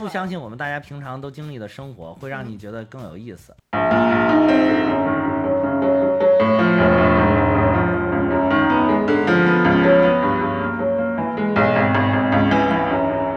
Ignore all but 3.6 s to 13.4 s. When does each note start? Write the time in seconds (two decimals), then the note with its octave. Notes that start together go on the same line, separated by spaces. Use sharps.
3.73 A#1
3.91 A#2
4.11 A#1
4.29 D#4
4.48 C4
4.68 D3
4.88 F#2
5.06 D#3
5.26 F#2
5.44 F#3
5.63 C#3
5.82 F#3
6.02 F#3
6.20 F#3
6.40 A2
6.59 F3
6.78 E1
6.98 E1
7.17 G#2
7.36 G#2
7.55 A1
7.74 F3
7.94 F3
8.12 C#2
8.31 F#2
8.50 D#3
8.70 B3
8.89 G#3
9.08 D3
9.27 F3
9.46 B3
9.65 C#2
9.84 F#3
10.03 B3
10.23 G2
10.41 G2
10.60 A#3
10.79 F#3
10.98 A#3
11.18 E3
11.37 G#3
11.56 B1
11.76 G#1
11.95 G#1
12.13 G#1
12.32 C#2
12.51 E3
12.71 E3
12.91 F#2
13.10 F#2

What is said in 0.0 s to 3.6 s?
不相信我们大家平常都经历的生活会让你觉得更有意思。